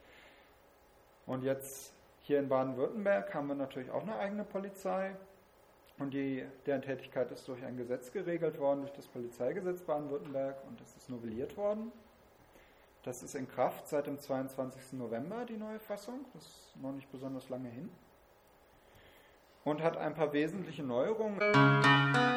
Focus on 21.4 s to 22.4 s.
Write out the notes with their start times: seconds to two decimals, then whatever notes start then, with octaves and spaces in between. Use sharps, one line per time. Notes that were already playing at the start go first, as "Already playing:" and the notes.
Already playing: G#3
21.54 C#3
21.84 C#3
22.14 B3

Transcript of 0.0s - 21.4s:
Und jetzt hier in Baden-Württemberg haben wir natürlich auch eine eigene Polizei. Und die, deren Tätigkeit ist durch ein Gesetz geregelt worden, durch das Polizeigesetz Baden-Württemberg und das ist novelliert worden. Das ist in Kraft seit dem 22. November, die neue Fassung. Das ist noch nicht besonders lange hin und hat ein paar wesentliche Neuerungen.